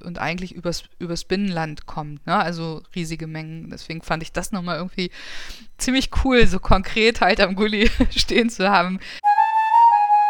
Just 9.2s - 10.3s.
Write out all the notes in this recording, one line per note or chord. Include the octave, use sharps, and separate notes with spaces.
G#5
A5
A5
A#5
G#5
G#5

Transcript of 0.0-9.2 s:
und eigentlich übers, übers Binnenland kommt. Ne? Also riesige Mengen. Deswegen fand ich das nochmal irgendwie ziemlich cool, so konkret halt am Gully stehen zu haben.